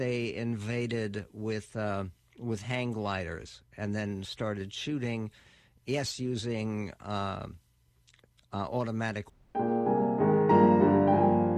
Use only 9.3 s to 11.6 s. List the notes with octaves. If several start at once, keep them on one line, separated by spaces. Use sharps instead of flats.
A#2 G#3 G5
C3 G3 A#3 G#5
G#2 D#3 G#3
G2 F3 A#3 A#5
G2 D3 G3
G5
G2 F3 A#3 G#5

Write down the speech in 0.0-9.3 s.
they invaded with uh, with hang gliders and then started shooting. Yes, using uh, uh, automatic